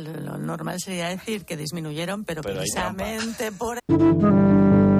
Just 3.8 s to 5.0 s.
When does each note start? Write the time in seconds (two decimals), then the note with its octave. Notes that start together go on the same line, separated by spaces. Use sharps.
3.89 G1 E4
3.99 E4
4.10 E3
4.20 G#3
4.30 G1 G3
4.51 G2
4.71 G1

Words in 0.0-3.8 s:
lo normal sería decir que disminuyeron, pero, precisamente por